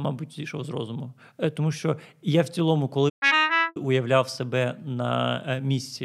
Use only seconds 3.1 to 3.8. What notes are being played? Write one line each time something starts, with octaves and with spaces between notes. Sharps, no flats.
C#4
D#4
E4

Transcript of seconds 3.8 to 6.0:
уявляв себе на е, місці